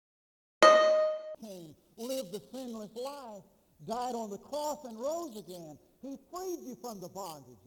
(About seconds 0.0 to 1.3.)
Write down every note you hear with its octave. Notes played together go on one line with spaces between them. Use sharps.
D#5